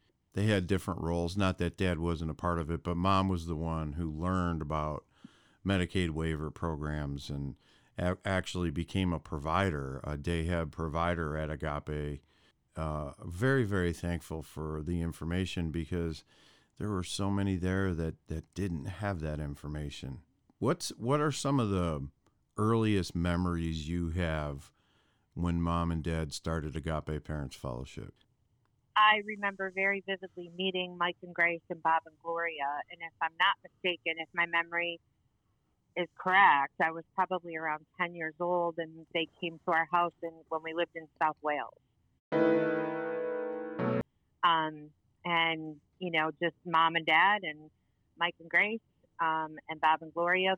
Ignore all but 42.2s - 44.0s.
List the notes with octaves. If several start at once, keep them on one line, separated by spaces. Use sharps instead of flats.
D#3 A3 E4 B4 D#5
B2 F#3 A3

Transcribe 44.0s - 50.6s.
Um, and, you know, just mom and dad and Mike and Grace um, and Bob and Gloria.